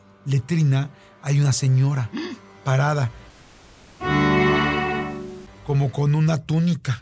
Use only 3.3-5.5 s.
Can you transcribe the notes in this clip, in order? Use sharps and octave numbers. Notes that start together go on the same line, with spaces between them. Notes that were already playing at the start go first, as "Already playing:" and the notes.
D2 D3 G3 F#4